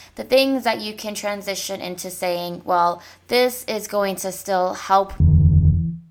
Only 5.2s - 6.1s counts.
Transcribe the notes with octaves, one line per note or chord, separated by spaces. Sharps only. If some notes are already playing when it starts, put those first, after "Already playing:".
Already playing: F1 D#2 D3 E3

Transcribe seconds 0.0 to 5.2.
The things that you can transition into saying, well, this is going to still help